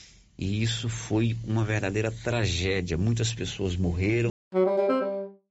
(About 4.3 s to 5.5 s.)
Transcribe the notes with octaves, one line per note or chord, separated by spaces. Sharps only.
F#3
G3
G3
C4
G3